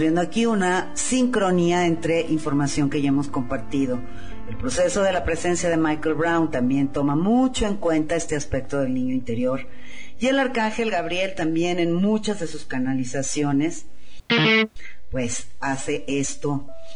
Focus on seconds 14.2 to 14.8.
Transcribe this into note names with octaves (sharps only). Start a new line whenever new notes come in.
A#3
D#3
A3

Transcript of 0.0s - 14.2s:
viendo aquí una sincronía entre información que ya hemos compartido. El proceso de la presencia de Michael Brown también toma mucho en cuenta este aspecto del niño interior. Y el arcángel Gabriel también en muchas de sus canalizaciones,